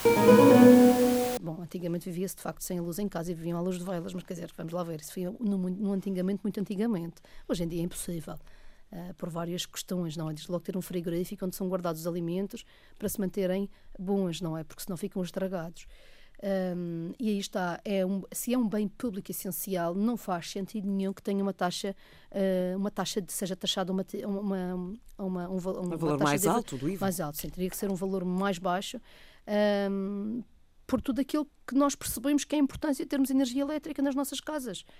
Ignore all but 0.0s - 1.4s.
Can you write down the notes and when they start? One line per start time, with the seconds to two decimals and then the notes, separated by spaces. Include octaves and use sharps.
0.05 A#4
0.16 G#3
0.28 B4
0.39 C#4
0.50 B3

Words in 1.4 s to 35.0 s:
Bom, antigamente vivia-se de facto sem luz em casa e viviam à luz de velas, mas quer dizer, vamos lá ver, isso foi no antigamente, muito antigamente. Hoje em dia é impossível. Uh, por várias questões, não é? Desde logo ter um frigorífico onde são guardados os alimentos para se manterem bons, não é? Porque senão ficam estragados. Um, e aí está, é um, se é um bem público essencial, não faz sentido nenhum que tenha uma taxa, uh, uma taxa de seja taxada uma, uma, uma, um, um, um valor mais de, alto do IVA. Mais alto, sim, teria que ser um valor mais baixo. Por tudo aquilo que nós percebemos que é a importância de termos energia elétrica nas nossas casas.